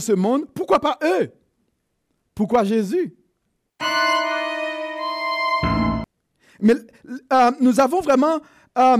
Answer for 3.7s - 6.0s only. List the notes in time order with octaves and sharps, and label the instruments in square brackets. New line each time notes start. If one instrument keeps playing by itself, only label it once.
[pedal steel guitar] D#4 E4 D5 [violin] C6 F#6
[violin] D#5
C6
[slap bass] A1 D#2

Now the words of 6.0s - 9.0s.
Mais euh, nous avons vraiment